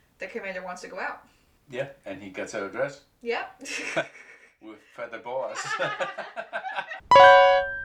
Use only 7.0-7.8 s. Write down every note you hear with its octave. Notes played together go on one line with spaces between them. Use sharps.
C#5 F#5 B5 G6